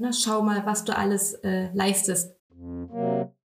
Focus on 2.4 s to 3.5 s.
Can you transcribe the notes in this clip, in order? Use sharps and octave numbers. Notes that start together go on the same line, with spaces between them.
F2
C3 F#3 A#3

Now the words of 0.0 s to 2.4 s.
Ne? Schau mal, was du alles äh, leistest.